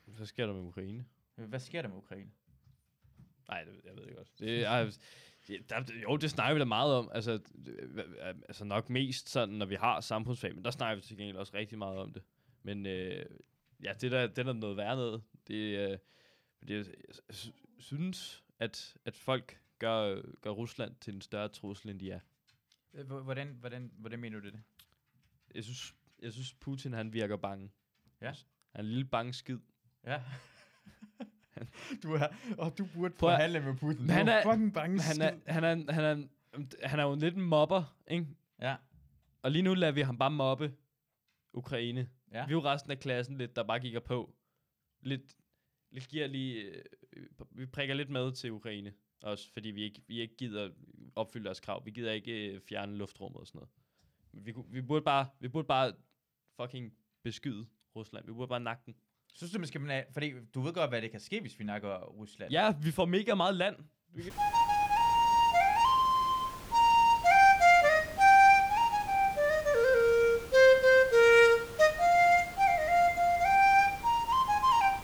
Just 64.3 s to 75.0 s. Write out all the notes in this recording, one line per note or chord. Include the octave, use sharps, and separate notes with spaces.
G#5
A#5
G#5
G#5
A#5
F5
G5
G#5
A#5
C6
A#5
F5
G5
F5
D5
D#5
G5
G#5
A#5
G#5
G5
D5
D#5
D5
A#4
C5
A#4
C5
C5
A#4
D#5
F5
G5
F5
D#5
F5
F5
F5
G5
A#5
A#5
C6
G#5
C6
A#5
G5